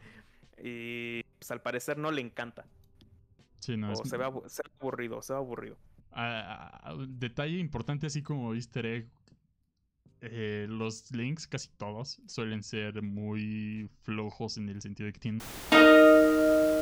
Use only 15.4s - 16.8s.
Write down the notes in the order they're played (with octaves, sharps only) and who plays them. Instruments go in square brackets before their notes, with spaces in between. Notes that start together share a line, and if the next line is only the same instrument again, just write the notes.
[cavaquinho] D#4 A#4 D#5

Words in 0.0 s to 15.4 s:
y pues al parecer no le encanta. Sí, no, o se, ve, se ve aburrido, se ve aburrido detalle importante, así como easter egg. Eh, los links, casi todos, suelen ser muy flojos en el sentido de que tienen